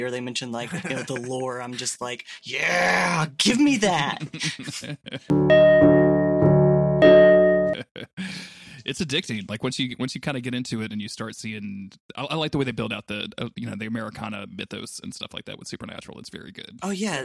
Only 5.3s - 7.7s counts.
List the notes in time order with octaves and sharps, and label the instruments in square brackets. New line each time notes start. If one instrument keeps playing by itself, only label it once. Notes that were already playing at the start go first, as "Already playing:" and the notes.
Already playing: [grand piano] D2 D3 F#3
[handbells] D#5
[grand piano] D2 D3 F#3
D2 D3 F#3
[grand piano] D2 D3 F#3 [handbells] D#5